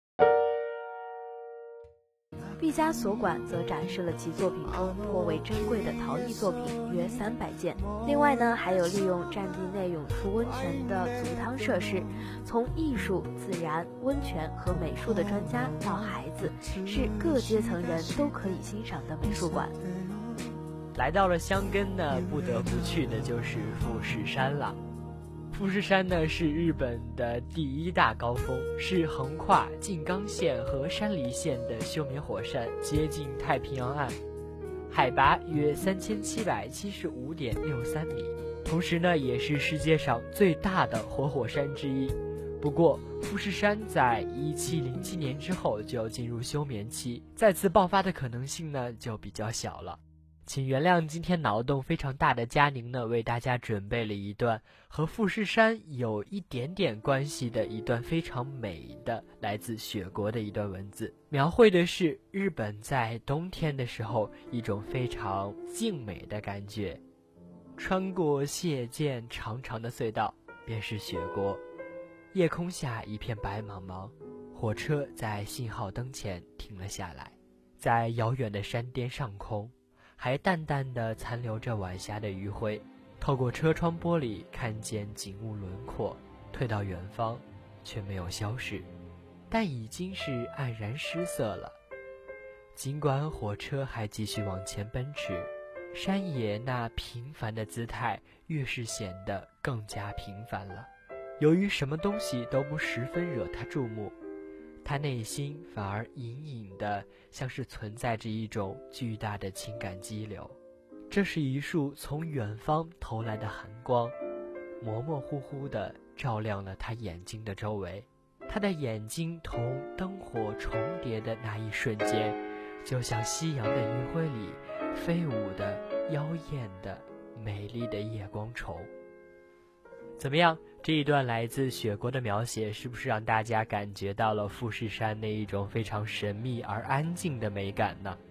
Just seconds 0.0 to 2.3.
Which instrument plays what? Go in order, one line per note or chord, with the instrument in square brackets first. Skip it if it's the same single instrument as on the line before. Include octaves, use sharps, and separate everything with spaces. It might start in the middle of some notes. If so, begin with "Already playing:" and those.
[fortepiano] A#4 D5 F#5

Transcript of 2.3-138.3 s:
毕加索馆则展示了其作品中颇为珍贵的陶艺作品，约三百件。另外呢，还有利用占地内涌出温泉的足汤设施。从艺术、自然、温泉和美术的专家到孩子，是各阶层人都可以欣赏的美术馆。来到了香根呢，不得不去的就是富士山了。富士山呢是日本的第一大高峰，是横跨静冈县和山梨县的休眠火山，接近太平洋岸，海拔约三千七百七十五点六三米，同时呢也是世界上最大的活火山之一。不过，富士山在一七零七年之后就进入休眠期，再次爆发的可能性呢就比较小了。请原谅今天脑洞非常大的佳宁呢，为大家准备了一段和富士山有一点点关系的一段非常美的来自雪国的一段文字，描绘的是日本在冬天的时候一种非常静美的感觉。穿过谢剑长长的隧道，便是雪国。夜空下一片白茫茫，火车在信号灯前停了下来，在遥远的山巅上空。还淡淡的残留着晚霞的余晖，透过车窗玻璃看见景物轮廓，退到远方，却没有消失，但已经是黯然失色了。尽管火车还继续往前奔驰，山野那平凡的姿态越是显得更加平凡了。由于什么东西都不十分惹他注目。他内心反而隐隐的像是存在着一种巨大的情感激流，这是一束从远方投来的寒光，模模糊糊的照亮了他眼睛的周围。他的眼睛同灯火重叠的那一瞬间，就像夕阳的余晖里飞舞的妖艳的美丽的夜光虫。怎么样？这一段来自雪国的描写，是不是让大家感觉到了富士山那一种非常神秘而安静的美感呢？